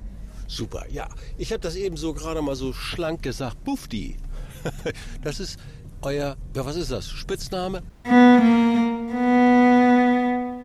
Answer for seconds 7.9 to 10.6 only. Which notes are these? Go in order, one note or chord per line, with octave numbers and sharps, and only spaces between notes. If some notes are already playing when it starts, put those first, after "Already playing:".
B3
A#3
B3